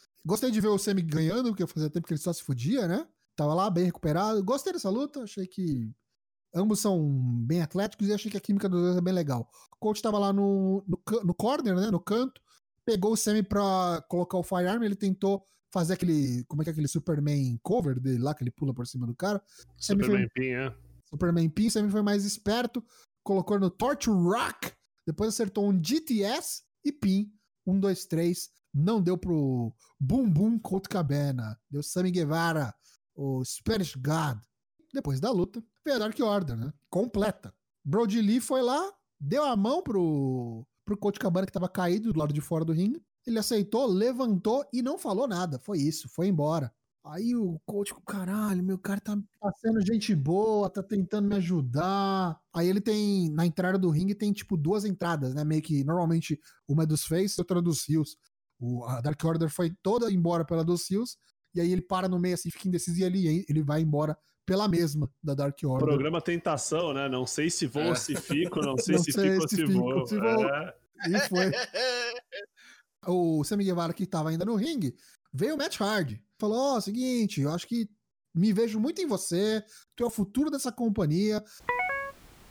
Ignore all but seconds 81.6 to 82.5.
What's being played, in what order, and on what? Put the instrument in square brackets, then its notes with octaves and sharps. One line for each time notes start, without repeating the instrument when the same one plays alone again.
[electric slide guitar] B4
F#5
C#5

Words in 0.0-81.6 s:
Gostei de ver o Sammy ganhando, porque fazia tempo que ele só se fudia, né? Tava lá bem recuperado. Gostei dessa luta, achei que ambos são bem atléticos e achei que a química dos dois é bem legal. O coach tava lá no, no, no corner, né, no canto, pegou o Sammy pra colocar o firearm, ele tentou fazer aquele, como é que é aquele Superman cover dele lá, que ele pula por cima do cara. Superman foi, Pin, é. Superman Pin, Sammy foi mais esperto, colocou no Torch Rock, depois acertou um GTS e Pin, um, dois, três, não deu pro Boom Boom Colt Cabana, deu Sammy Guevara, o Spanish God. Depois da luta, veio a Dark Order, né? Completa. Brody Lee foi lá, deu a mão pro, pro Coach Cabana que tava caído do lado de fora do ringue. Ele aceitou, levantou e não falou nada. Foi isso, foi embora. Aí o coach, caralho, meu cara tá, tá sendo gente boa, tá tentando me ajudar. Aí ele tem, na entrada do ringue, tem tipo duas entradas, né? Meio que normalmente uma é dos Face e outra é dos Rios. O, a Dark Order foi toda embora pela dos Rios e aí ele para no meio assim, fica indeciso e ele, ele vai embora pela mesma da Dark Order. Programa Tentação, né? Não sei se vou é. ou se fico, não sei não se sei fico ou se, se vou. Se vou. É. E foi. o Sammy Guevara que tava ainda no ringue, veio o Matt Hardy. Falou, ó, oh, seguinte, eu acho que me vejo muito em você, tu é o futuro dessa companhia,